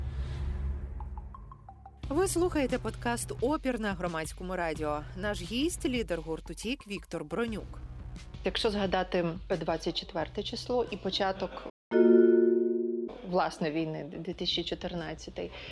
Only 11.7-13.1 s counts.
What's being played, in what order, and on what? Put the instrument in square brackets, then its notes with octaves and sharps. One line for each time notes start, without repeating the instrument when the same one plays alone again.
[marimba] A#3 F4 F#4 A4 D#5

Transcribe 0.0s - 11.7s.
Ви слухаєте подкаст Опір на громадському радіо. Наш гість, лідер гурту Тік Віктор Бронюк. Якщо згадати 24 число і початок